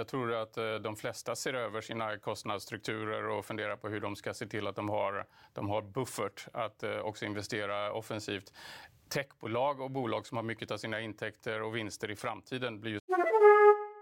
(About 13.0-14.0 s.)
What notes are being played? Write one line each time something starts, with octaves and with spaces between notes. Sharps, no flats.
F#4
F4
E5
A4
G#4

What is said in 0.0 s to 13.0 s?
Jeg tror at eh, de fleste ser over sine kostnadsstrukturer og funderer på hvordan de skal se til at de har, de har buffert att också investera offensivt. Techbolag og bolag som har mye av sine intäkter og vinster i framtiden, blir ju